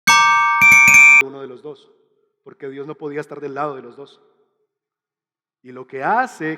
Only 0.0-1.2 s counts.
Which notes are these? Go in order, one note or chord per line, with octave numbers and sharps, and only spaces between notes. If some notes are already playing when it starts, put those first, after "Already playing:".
A#5 D6 G6 C#7
D7
C#7
D#7
D7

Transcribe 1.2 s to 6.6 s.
uno de los dos, porque Dios no podía estar del lado de los dos. Y lo que hace